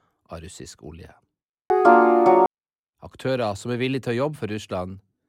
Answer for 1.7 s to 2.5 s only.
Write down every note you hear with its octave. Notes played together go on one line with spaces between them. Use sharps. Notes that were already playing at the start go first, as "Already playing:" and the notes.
Already playing: F#4 G#4
A#3 D4 F4
F#3